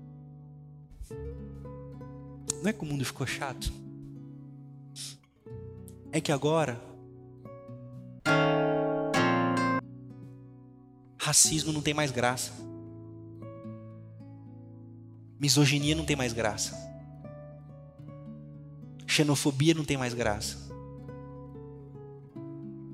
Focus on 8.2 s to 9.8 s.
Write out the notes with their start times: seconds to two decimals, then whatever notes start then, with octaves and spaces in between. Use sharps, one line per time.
8.25 D#3 A3 C#4 F5
9.14 A#2 F3 C4 C#5
9.57 C5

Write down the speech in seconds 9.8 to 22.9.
racismo não tem mais graça. Misoginia não tem mais graça. Xenofobia não tem mais graça.